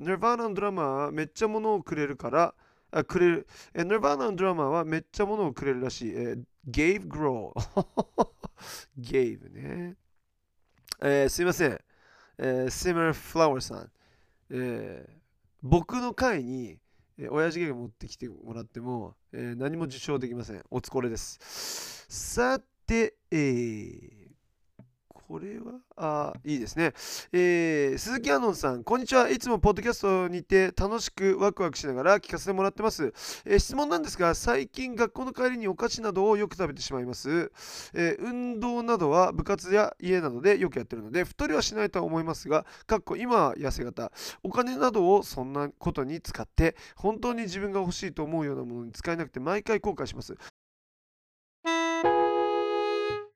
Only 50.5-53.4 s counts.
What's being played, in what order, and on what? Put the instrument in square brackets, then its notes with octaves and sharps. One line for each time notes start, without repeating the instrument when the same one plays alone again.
[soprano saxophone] E4
[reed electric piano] F4 B4 G#5 [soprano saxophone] G#4